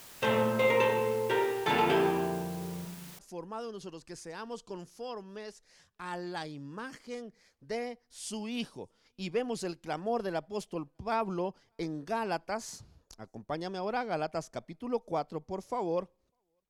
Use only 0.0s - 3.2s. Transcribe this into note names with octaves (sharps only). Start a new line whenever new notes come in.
A#2 A3 A4 C5
C5
A#4
A4 C5
G4 A#4
F2 D3 G3 A#3 F4 A4
F4 A4
E4 G4